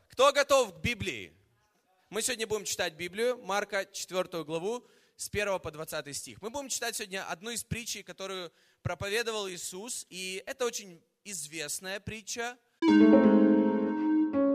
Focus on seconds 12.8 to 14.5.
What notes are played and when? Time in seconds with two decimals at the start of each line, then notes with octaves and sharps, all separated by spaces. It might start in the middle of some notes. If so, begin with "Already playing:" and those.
12.82 E4
12.88 G#3 D#4
13.00 A3
13.13 C4
13.24 G#3
14.33 C#4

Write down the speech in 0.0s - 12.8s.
Кто готов к Библии? Мы сегодня будем читать Библию, Марка 4 главу, с 1 по 20 стих. Мы будем читать сегодня одну из притчей, которую проповедовал Иисус. И это очень известная притча,